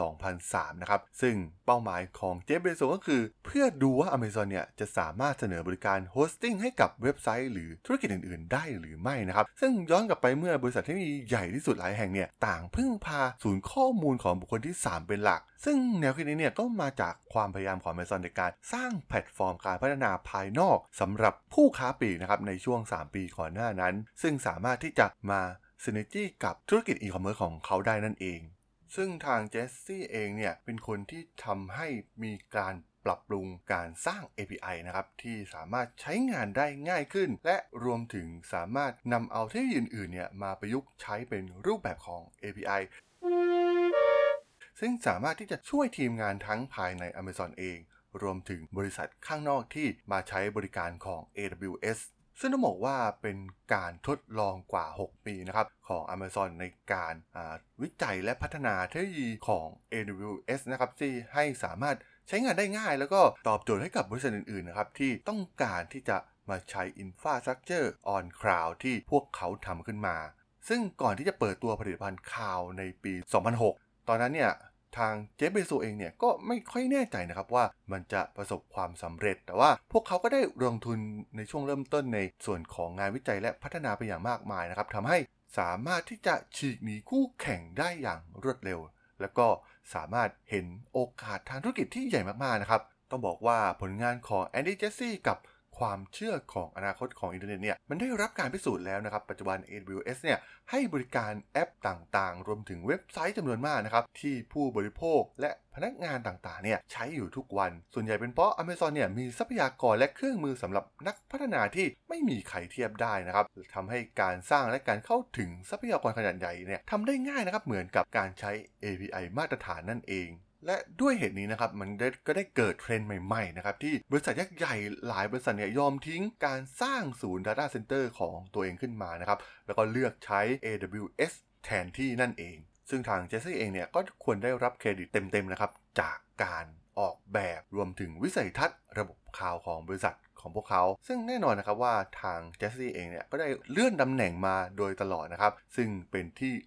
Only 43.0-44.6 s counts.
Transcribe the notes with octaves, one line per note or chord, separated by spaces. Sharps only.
F4
A#4 C#5 D5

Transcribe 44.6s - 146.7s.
ซึ่งสามารถที่จะช่วยทีมงานทั้งภายใน Amazon เอง รวมถึงบริษัทข้างนอกที่มาใช้บริการของ AWS ซึ่งต้องบอกว่าเป็น การทดลองกว่า 6 ปีนะครับของ Amazon ในการ วิจัยและพัฒนาเทคโนโลยีของ AWS นะครับที่ให้สามารถ ใช้งานได้ง่าย แล้วก็ตอบโจทย์ให้กับบริษัทอื่นๆนะครับที่ต้องการที่จะ มาใช้ Infrastructure on Cloud ที่พวกเขาทำขึ้นมา ซึ่งก่อนที่จะเปิดตัวผลิตภัณฑ์คลาวในปี 2006 ตอนนั้นเนี่ย ทางเจฟเบโซเองเนี่ยก็ไม่ค่อยแน่ใจนะครับว่ามันจะประสบความสำเร็จ แต่ว่าพวกเขาก็ได้ลงทุนในช่วงเริ่มต้นในส่วนของงานวิจัยและพัฒนาไปอย่างมากมายนะครับทำให้สามารถที่จะฉีกหนีคู่แข่งได้อย่างรวดเร็วแล้วก็สามารถเห็นโอกาสทางธุรกิจที่ใหญ่มากๆนะครับ ต้องบอกว่าผลงานของแอนดี้แจสซี่กับ ความเชื่อของอนาคตของอินเทอร์เน็ตเนี่ยมันได้รับการพิสูจน์แล้วนะครับ ปัจจุบัน AWS เนี่ย ให้บริการแอปต่างๆ รวมถึงเว็บไซต์จำนวนมากนะครับ ที่ผู้บริโภคและพนักงานต่างๆ เนี่ยใช้อยู่ทุกวัน ส่วนใหญ่เป็นเพราะ Amazon เนี่ยมีทรัพยากรและเครื่องมือสำหรับนักพัฒนาที่ไม่มีใครเทียบได้นะครับ ทำให้การสร้างและการเข้าถึงทรัพยากรขนาดใหญ่เนี่ยทำได้ง่ายนะครับเหมือนกับการใช้ API มาตรฐานนั่นเอง และด้วยเหตุนี้นะครับมันก็ได้เกิดเทรนด์ใหม่ๆนะครับที่บริษัทยักษ์ใหญ่ หลายบริษัทเนี่ยยอมทิ้งการสร้างศูนย์ Data Center ของตัวเองขึ้นมานะครับแล้วก็เลือกใช้ AWS แทนที่นั่นเองซึ่งทางแจสซี่เองเนี่ยก็ควรได้รับเครดิตเต็มๆนะครับจากการออกแบบรวมถึงวิสัยทัศน์ระบบข่าวของบริษัทของพวกเขา ซึ่งแน่นอนนะครับว่าทางแจสซี่เองเนี่ยก็ได้เลื่อนตำแหน่งมาโดยตลอดนะครับ ซึ่งเป็นที่